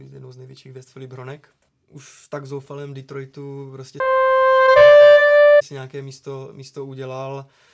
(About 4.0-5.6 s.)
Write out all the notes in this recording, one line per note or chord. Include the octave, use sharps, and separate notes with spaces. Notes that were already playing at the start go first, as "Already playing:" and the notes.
Already playing: C5
C5
D5
D5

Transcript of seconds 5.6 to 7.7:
si nějaké místo, místo udělal.